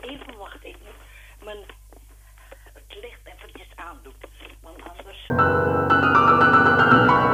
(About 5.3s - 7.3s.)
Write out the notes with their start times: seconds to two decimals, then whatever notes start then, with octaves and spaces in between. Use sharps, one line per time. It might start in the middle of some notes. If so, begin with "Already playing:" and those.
Already playing: F#1 E2 B2 G6
5.39 E6 F#6
5.90 E6 F#6
6.03 D#6 F6
6.15 D6 E6
6.28 D6 E6
6.41 E6 F#6
6.53 E6 F#6
6.66 E6 F#6
6.79 F6 G6
6.91 B1 B2 E6 F#6
7.09 B5 C#6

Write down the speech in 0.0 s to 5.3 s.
even wachten, ik moet mijn, het licht eventjes aandoen. Want anders